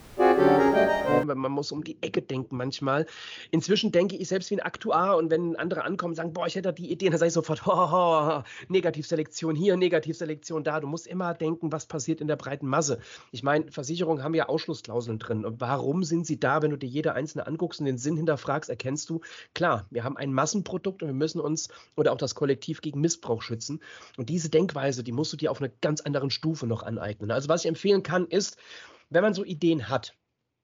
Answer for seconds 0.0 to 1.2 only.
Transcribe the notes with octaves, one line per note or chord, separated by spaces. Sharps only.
C4 F4 F#4 G#4 D5
D3 F#3 C#4 G4 A4
F#2 G#4 A#4 A#5
G3 A3 D#5 G5
D#5 A#5
B2 D3 C5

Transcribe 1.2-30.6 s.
Man muss um die Ecke denken manchmal. Inzwischen denke ich selbst wie ein Aktuar und wenn andere ankommen und sagen, boah, ich hätte die Idee, dann sage ich sofort, ho, Negativselektion hier, Negativselektion da. Du musst immer denken, was passiert in der breiten Masse. Ich meine, Versicherungen haben ja Ausschlussklauseln drin. Und warum sind sie da, wenn du dir jede einzelne anguckst und den Sinn hinterfragst, erkennst du, klar, wir haben ein Massenprodukt und wir müssen uns oder auch das Kollektiv gegen Missbrauch schützen. Und diese Denkweise, die musst du dir auf einer ganz anderen Stufe noch aneignen. Also was ich empfehlen kann, ist, wenn man so Ideen hat,